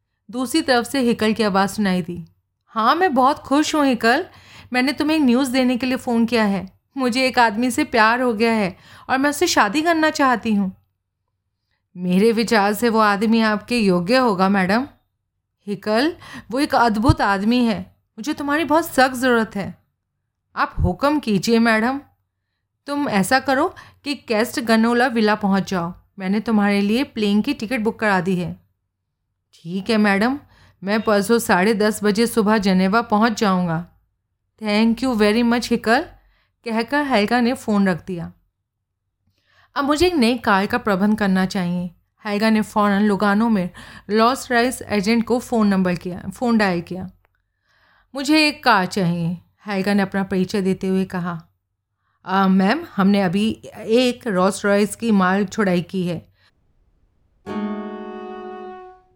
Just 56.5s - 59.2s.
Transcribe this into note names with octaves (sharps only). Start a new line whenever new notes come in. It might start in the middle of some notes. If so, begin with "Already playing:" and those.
G#3 A3 D#4 F#4